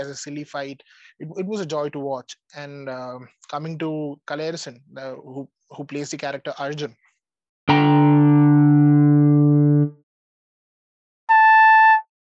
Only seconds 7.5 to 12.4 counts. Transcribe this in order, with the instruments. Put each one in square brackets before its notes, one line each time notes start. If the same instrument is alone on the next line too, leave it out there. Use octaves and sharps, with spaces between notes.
[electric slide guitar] D3 G5 A#5
[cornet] A5